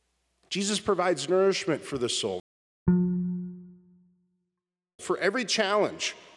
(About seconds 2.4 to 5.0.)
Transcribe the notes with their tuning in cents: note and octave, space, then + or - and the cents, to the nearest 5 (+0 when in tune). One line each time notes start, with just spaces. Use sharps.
F3 +45